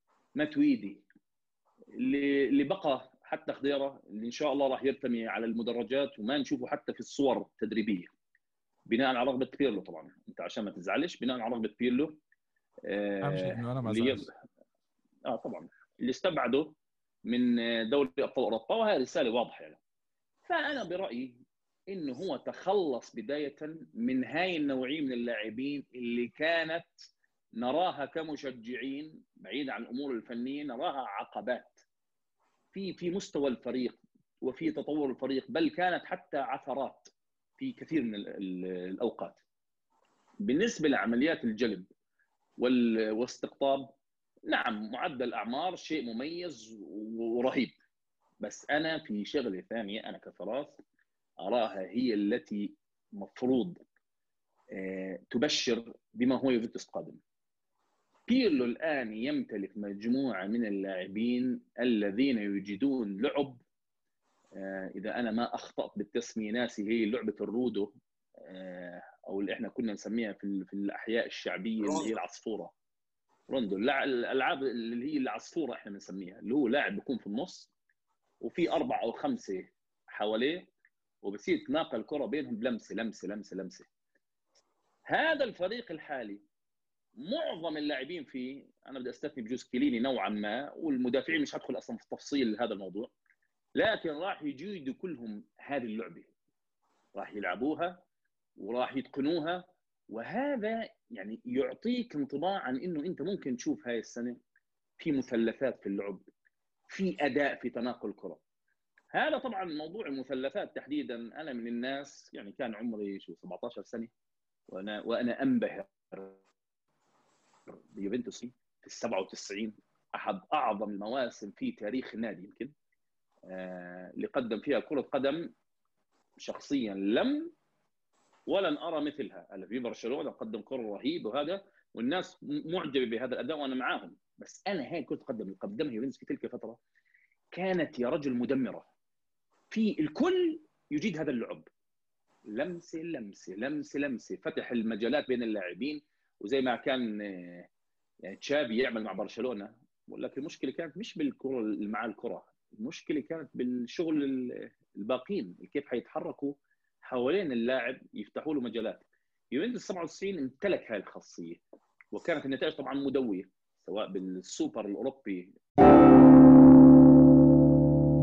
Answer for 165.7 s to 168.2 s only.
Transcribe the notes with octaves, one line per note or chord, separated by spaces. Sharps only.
D2 C4 E4 G4 F5 F#5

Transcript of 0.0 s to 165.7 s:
ماتويدي اللي اللي بقى حتى خضيره اللي إن شاء الله راح يرتمي على المدرجات وما نشوفه حتى في الصور التدريبية. بناء على رغبة بيرلو طبعا. أنت عشان ما تزعلش بناء على رغبة بيرلو آه إنه أنا ما اللي آه طبعا. اللي استبعده من دوري أبطال أوروبا وهي رسالة واضحة يعني. فأنا برأيي انه هو تخلص بداية من هاي النوعية من اللاعبين اللي كانت نراها كمشجعين بعيد عن الأمور الفنية نراها عقبات في في مستوى الفريق وفي تطور الفريق بل كانت حتى عثرات في كثير من الأوقات. بالنسبة لعمليات الجلب والاستقطاب نعم معدل اعمار شيء مميز ورهيب. بس أنا في شغلة ثانية أنا كفراس أراها هي التي مفروض آه، تبشر بما هو يوفنتوس قادم بيرلو الان يمتلك مجموعة من اللاعبين الذين يجدون لعب آه، إذا أنا ما أخطأت بالتسمية ناسي هي لعبة الرودو آه، أو اللي إحنا كنا نسميها في في الأحياء الشعبية اللي هي العصفورة. روندو الألعاب اللي هي العصفورة إحنا بنسميها اللي هو لاعب بيكون في النص وفي أربعة أو خمسة حواليه وبصير تناقل الكره بينهم بلمسه لمسة لمسة لمسة. هذا الفريق الحالي معظم اللاعبين فيه أنا بدي أستثني بجوز كليني نوعا ما والمدافعين مش هدخل أصلا في تفصيل هذا الموضوع لكن راح يجيدوا كلهم هذه اللعبة. راح يلعبوها وراح يتقنوها وهذا يعني يعطيك انطباع عن إنه أنت ممكن تشوف هاي السنة في مثلثات في اللعب. في أداء في تناقل الكرة. هذا طبعا موضوع المثلثات تحديدا. أنا من الناس يعني كان عمري شو 17 سنة وأنا وأنا أنبهر بيوفنتوس في ال 97 أحد أعظم المواسم في تاريخ النادي يمكن. آه اللي قدم فيها كرة قدم شخصيا لم ولن أرى مثلها. في برشلونة قدم كرة رهيب وهذا والناس معجبة بهذا الأداء وأنا معاهم. بس أنا هاي كره قدم قدمها في تلك الفترة. كانت يا رجل مدمرة. في الكل يجيد هذا اللعب. لمسة لمسة لمسة لمسة. فتح المجالات بين اللاعبين. وزي ما كان يعني تشافي يعمل مع برشلونة. ولكن المشكلة كانت مش بالكرة مع الكرة. المشكلة كانت بالشغل الباقين. كيف حيتحركوا حوالين اللاعب يفتحوا له مجالات. يوفنتوس 97 امتلك هذه الخاصية. وكانت النتائج طبعا مدوية سواء بالسوبر الأوروبي